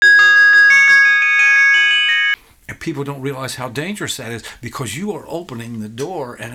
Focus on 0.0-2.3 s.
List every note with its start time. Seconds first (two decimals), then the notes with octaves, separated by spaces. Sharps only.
0.02 G#6
0.19 D#6
0.36 G#6
0.53 G#6
0.70 C#7
0.88 G#6
1.05 D#7
1.22 D#7
1.39 D#7
1.56 C#7
1.74 F#7
1.91 F#7
2.09 A#6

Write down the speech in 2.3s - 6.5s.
And people don't realize how dangerous that is because you are opening the door and